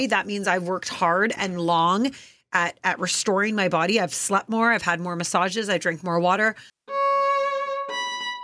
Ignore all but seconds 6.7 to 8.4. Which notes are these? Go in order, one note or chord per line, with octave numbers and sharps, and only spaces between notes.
C#5
B5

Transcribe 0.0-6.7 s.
Yeah. That means I've worked hard and long at at restoring my body. I've slept more. I've had more massages. I drink more water.